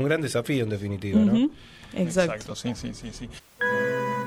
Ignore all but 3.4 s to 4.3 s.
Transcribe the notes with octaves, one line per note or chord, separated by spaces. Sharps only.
A2 C3 G#3 B4 G#6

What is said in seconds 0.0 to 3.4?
Un gran desafío, en definitiva, ¿no? Ujú. Exacto. sí, sí, sí, sí.